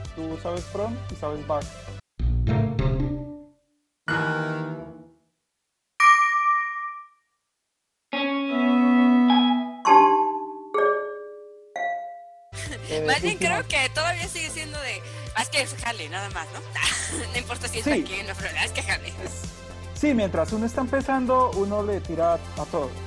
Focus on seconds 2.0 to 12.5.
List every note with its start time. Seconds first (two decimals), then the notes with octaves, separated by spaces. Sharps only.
2.19 A#1
2.47 A2 C#3 A3 A#3
2.79 D#1 C3
3.00 D4
4.08 D#2 D#3 E3 E4 G#5 F#6
6.00 D6 A#6 D7
8.13 C#4
8.48 B3 E5
9.30 G#5
9.85 D4 D#4 G4 A5 C6 C#6
10.74 G#4 D5
11.76 F5